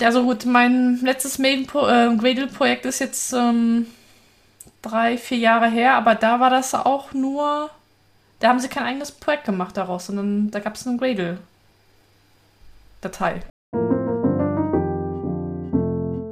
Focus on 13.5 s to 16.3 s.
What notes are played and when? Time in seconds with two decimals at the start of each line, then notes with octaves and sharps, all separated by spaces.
13.73 A2 F3 A#3
13.90 C4
14.06 A#3
14.23 G2 D3 F3 C4
14.39 D4
14.57 D#4
14.73 F2 D#3 G4
15.23 F2 D3 F3
15.72 F2 C3 F3 A3